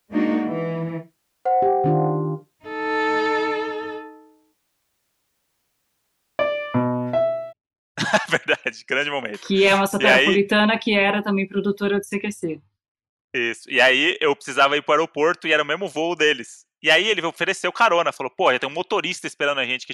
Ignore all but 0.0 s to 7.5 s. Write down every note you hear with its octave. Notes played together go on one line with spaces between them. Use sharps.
G#3 A#3 D4 D#4 F#4
E3
C5 F#5
G4
D#3 D4 F4
D#4 A4
D5
B2
E5